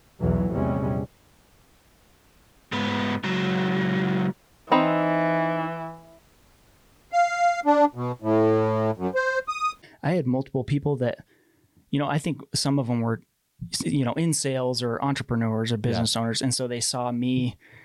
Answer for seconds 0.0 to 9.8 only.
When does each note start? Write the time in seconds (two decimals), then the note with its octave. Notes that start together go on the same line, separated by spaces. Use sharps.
0.20 B1 E2 E3 F#3
0.51 A#1 E2 C3 G3 G#3 C#4
2.72 G#2 B3
3.24 C#2 F#3
4.71 E3 C4 D#4 B5
7.12 F5
7.66 D4
7.95 B2
8.22 A2
8.98 F#2
9.15 C5
9.48 D#6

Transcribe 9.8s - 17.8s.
I had multiple people that, you know, I think some of them were, you know, in sales or entrepreneurs or business owners, and so they saw me.